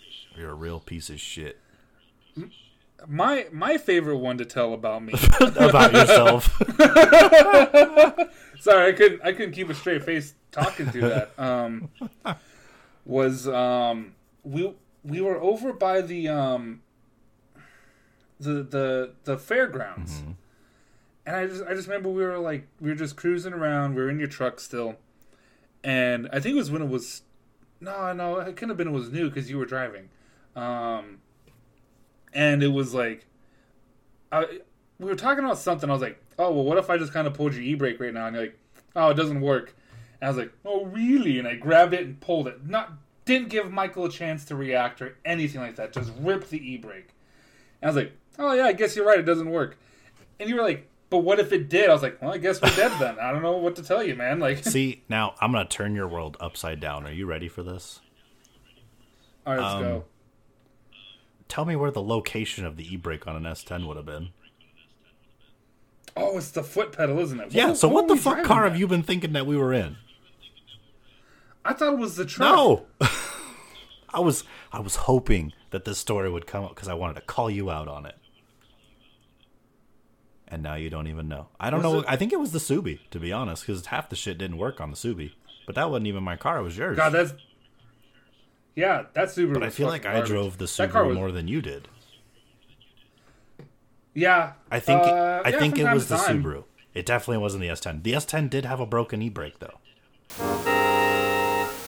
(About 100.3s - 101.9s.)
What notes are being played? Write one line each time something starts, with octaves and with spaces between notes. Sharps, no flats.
E2 G2 A#2 A#3
G2 C4 G#4 A#4 A#5 E6